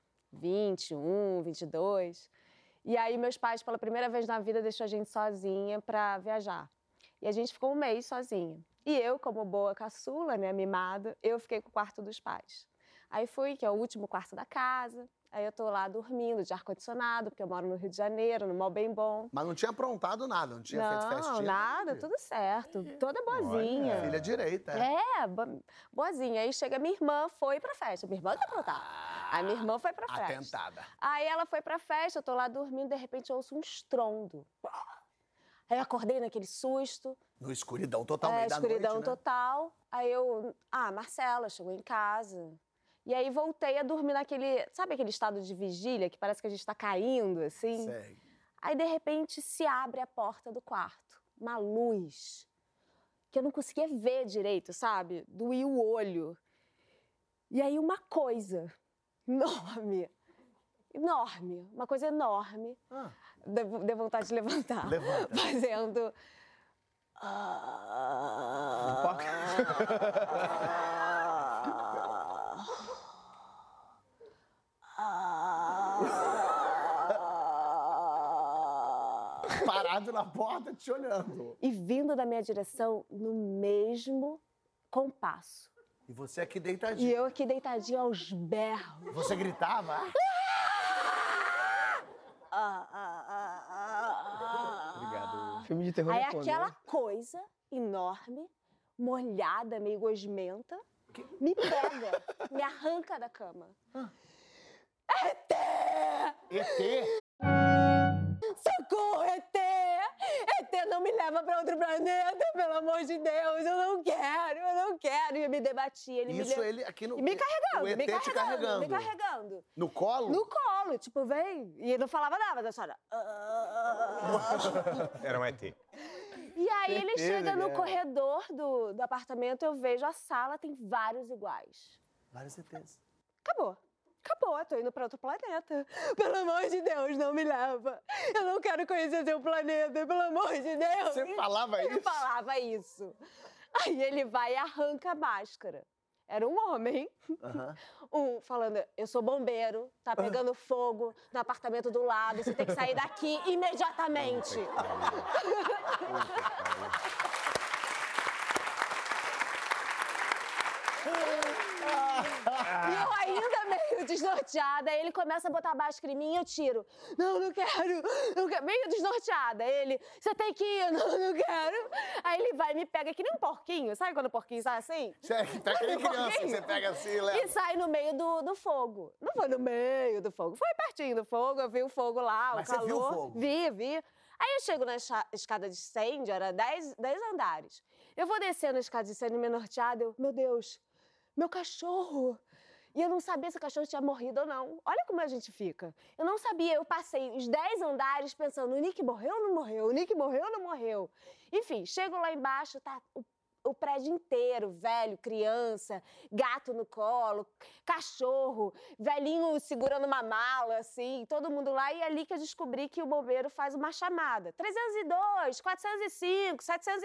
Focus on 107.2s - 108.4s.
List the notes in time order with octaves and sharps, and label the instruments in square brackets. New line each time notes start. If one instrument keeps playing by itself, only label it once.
[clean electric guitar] G2 D#3 F#3 [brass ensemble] C#4 F#5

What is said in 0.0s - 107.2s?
21, 22. E aí meus pais, pela primeira vez na vida, deixou a gente sozinha pra viajar. E a gente ficou um mês sozinha. E eu, como boa caçula, né, mimada, eu fiquei com o quarto dos pais. Aí fui, que é o último quarto da casa. Aí eu tô lá dormindo de ar-condicionado, porque eu moro no Rio de Janeiro, no Mó Bem Bom. Mas não tinha aprontado nada, não tinha feito Não, festinha. nada, tudo certo. Toda boazinha. Filha direita, é. É, bo- boazinha. Aí chega minha irmã, foi pra festa. Minha irmã que aprontar. Aí minha irmã foi pra festa. Atentada. Aí ela foi pra festa, eu tô lá dormindo, de repente eu ouço um estrondo. Aí eu acordei naquele susto, No escuridão total, é, escuridão noite, né? total. Aí eu, ah, Marcela chegou em casa. E aí voltei a dormir naquele, sabe aquele estado de vigília que parece que a gente tá caindo assim? Segue. Aí, de repente, se abre a porta do quarto. Uma luz. Que eu não conseguia ver direito, sabe? Doía o olho. E aí, uma coisa enorme. Enorme. Uma coisa enorme. Ah. Deu, deu vontade de levantar. Levanta. Fazendo. Parado na porta, te olhando. E vindo da minha direção no mesmo compasso. E você aqui E deitadinho. eu aqui deitadinha aos berros. Você gritava? Obrigado. Filme de terror Aí japonês. aquela coisa enorme, molhada, meio gosmenta, me pega, me arranca da cama. ET! ET?